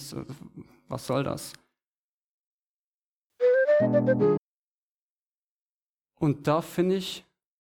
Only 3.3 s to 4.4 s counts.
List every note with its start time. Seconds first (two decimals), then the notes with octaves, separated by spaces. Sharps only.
3.41 B4
3.54 C5
3.67 D5
3.80 B2 G#3 B3 D4 D#5
3.93 D5
4.07 C5
4.20 D#3 G3 D4 F4 G#4